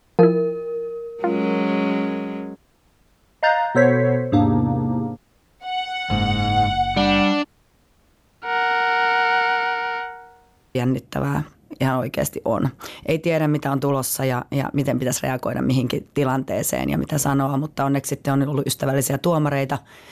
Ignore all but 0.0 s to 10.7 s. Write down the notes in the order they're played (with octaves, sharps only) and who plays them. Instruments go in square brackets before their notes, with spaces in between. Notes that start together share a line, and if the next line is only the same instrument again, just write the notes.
[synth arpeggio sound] F3 E4 [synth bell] A#4
[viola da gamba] F#3 G#3 C#4 [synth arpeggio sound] F4
[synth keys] D#5 F5 A#5 F#6 G6 A6
B2 B3 A4 C5 C#5 B6
E2 G#2 C3 A#3 D4
[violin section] F#5
[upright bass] F#1 [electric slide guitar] G#2
[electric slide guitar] G3 [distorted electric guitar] D4
[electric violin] A#4 F#5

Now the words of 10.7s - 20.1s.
jännittävää. Ihan oikeasti on. Ei tiedä mitä on tulossa ja, ja miten pitäisi reagoida mihinkin tilanteeseen ja mitä sanoa, mutta onneksi sitten on ollut ystävällisiä tuomareita,